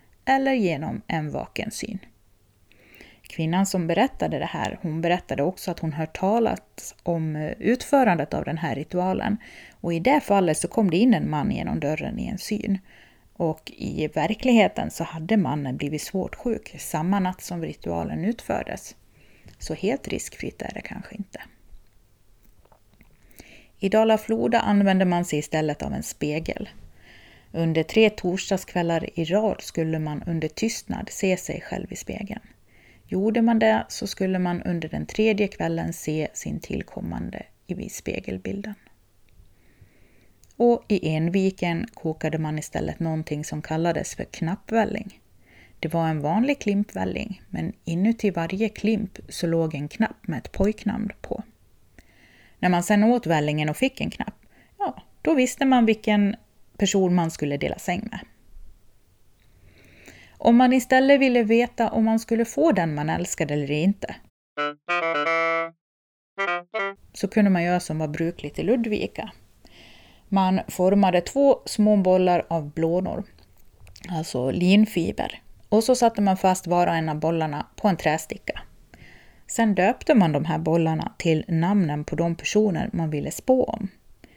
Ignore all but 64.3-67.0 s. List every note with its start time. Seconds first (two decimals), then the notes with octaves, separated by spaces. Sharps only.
64.58 D3
64.89 F3
65.01 E3
65.14 D3
65.26 E3
66.39 G3
66.47 F3
66.75 A3
66.79 G3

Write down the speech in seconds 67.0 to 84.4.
så kunde man göra som var brukligt i Ludvika. Man formade två små bollar av blånor, alltså linfiber, och så satte man fast var och en av bollarna på en trästicka. Sen döpte man de här bollarna till namnen på de personer man ville spå om.